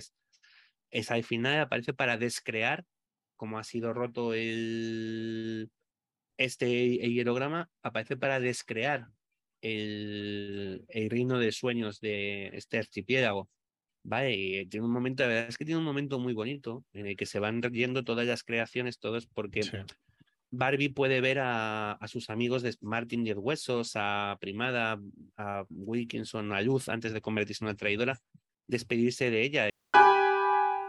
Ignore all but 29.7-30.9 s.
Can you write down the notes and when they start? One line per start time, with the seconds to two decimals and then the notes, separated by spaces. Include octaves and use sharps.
29.94 G4 G#5 B5 F#6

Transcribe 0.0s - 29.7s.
Es, es al final aparece para descrear como ha sido roto el este hierograma, aparece para descrear el, el reino de sueños de este archipiélago. Vale, y tiene un momento, la verdad es que tiene un momento muy bonito en el que se van yendo todas las creaciones, todos porque Sí. Barbie puede ver a, a sus amigos de Martin Diez Huesos, a Primada, a Wilkinson, a Luz, antes de convertirse en una traidora, despedirse de ella.